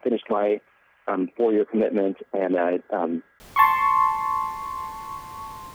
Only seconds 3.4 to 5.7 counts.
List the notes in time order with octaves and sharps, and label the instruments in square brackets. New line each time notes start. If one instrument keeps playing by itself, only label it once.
[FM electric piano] A5 C6 C#6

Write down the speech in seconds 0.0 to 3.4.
finished my um, four year commitment, and I, um,